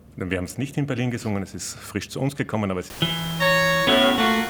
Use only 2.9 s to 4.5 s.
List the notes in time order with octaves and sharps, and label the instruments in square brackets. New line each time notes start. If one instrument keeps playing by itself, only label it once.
[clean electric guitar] E3
[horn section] C#5 A#5
[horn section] A2 [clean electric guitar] B3 C#4 F#4
[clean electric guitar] A3 [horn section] A#3 F4 F#4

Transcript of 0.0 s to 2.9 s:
Wir haben es nicht in Berlin gesungen, es ist frisch zu uns gekommen, aber es